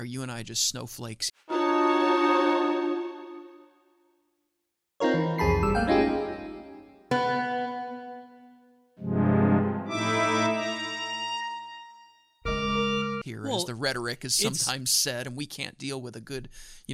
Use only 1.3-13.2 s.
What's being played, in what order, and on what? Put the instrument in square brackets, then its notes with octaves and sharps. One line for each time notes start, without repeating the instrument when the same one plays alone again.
[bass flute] D4 [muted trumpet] D#4 [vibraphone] F4 [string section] F#4 C#5 A5
[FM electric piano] C4 D#4 F4 A#4 C#5
E3
C2 F2 G#4 A5 B5 C7
G1 G3 E6
A3 A#3 F5 G5
C#4 D#4 F4 G4 G#4
[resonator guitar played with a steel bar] B3
[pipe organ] G2 C3 F3 G#3
A2 D#4 E4 E5 D6
A#5
[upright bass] C#3 G#3 [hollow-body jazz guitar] A#4 D#5 [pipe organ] D6 F6
[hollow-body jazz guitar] A#4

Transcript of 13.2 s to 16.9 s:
here, Well, as the rhetoric is sometimes said, and we can't deal with a good, you